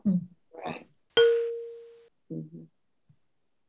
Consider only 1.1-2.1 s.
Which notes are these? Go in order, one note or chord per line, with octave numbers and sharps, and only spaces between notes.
A#4